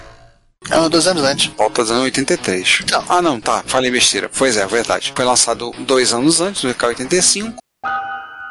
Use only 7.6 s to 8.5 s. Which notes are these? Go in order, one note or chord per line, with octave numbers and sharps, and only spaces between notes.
G5 D#6 F6 F#6